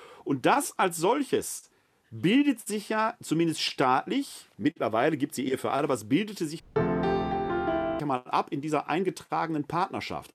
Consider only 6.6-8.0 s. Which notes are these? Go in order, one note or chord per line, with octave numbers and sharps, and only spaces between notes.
D2 C3 F3 A4
G4
G4
F4
E4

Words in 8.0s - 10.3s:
ja mal ab in dieser eingetragenen Partnerschaft.